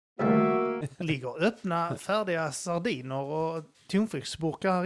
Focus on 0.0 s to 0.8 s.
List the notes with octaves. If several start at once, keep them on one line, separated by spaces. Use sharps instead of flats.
C2 D#3 A3 A#3 F#4 E5